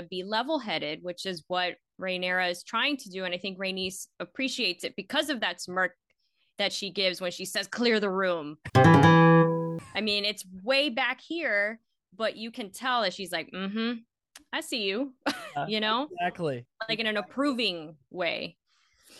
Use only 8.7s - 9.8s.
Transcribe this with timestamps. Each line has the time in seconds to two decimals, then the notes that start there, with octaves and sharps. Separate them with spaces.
8.75 C3
8.84 E3
8.94 C#3
9.03 E3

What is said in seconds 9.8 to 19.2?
I mean, it's way back here, but you can tell that she's like, mm-hmm, I see you, Uh, you know, exactly. like in an approving way.